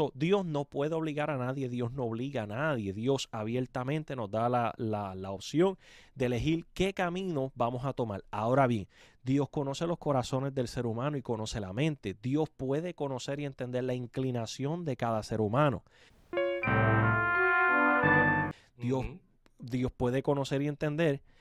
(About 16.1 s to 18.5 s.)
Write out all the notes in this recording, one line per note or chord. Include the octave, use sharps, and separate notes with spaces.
F4 C#5
C2 A2 C4 D7
F4
F#4 C6
B3 D4
G1 D#3 A5 A6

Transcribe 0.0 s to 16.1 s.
Dios no puede obligar a nadie, Dios no obliga a nadie. Dios abiertamente nos da la, la, opción de elegir qué camino vamos a tomar. Ahora bien, Dios conoce los corazones del ser humano y conoce la mente. Dios puede conocer y entender la inclinación de cada ser humano.